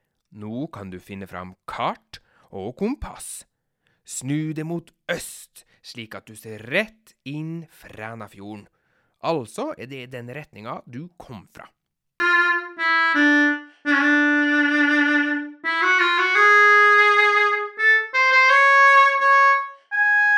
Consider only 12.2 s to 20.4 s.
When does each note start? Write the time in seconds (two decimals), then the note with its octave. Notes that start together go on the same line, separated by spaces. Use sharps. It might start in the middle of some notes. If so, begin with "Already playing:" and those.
Already playing: F4
12.79 E4
13.15 D4
13.86 D4
13.94 C#4
14.02 D4
15.64 E4
15.82 F#4
16.00 F4
16.18 F#4
16.36 G#4
17.79 A4
18.14 C5
18.32 C5
18.50 C#5
19.21 C#5
19.92 G#5